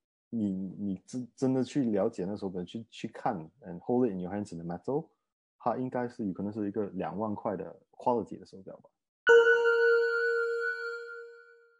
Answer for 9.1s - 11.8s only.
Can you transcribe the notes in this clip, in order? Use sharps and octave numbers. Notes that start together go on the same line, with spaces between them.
A#4 F6 F#6